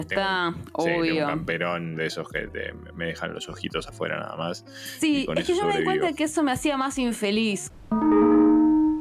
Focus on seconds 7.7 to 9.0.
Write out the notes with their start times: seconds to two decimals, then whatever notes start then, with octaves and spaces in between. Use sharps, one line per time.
7.92 A3
8.02 D#4
8.12 G#4
8.22 A#3
8.32 D#4